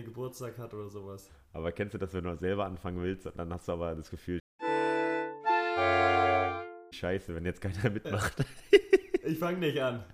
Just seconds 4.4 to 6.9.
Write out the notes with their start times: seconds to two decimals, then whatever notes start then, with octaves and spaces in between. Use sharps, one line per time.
4.62 D3 E4 B4 A5
5.45 F4 A4 A5
5.77 F#2 C#5 E5 F#5 G5 D6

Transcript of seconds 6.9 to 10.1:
scheiße, wenn jetzt keiner mitmacht. Ich fange nicht an.